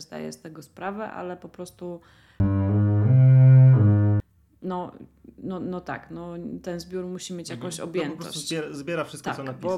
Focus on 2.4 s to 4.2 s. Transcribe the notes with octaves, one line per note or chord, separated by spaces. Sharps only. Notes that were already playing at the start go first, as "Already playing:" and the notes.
Already playing: G2
G#2
C3
G#2